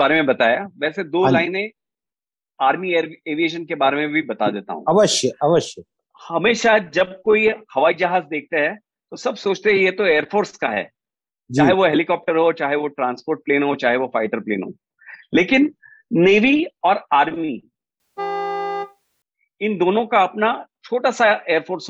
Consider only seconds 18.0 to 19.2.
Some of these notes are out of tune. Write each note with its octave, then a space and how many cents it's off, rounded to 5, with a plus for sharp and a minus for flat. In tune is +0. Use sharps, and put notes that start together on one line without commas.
F3 +0 G4 +40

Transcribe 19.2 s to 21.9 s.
इन दोनों का अपना छोटा सा एयरफोर्स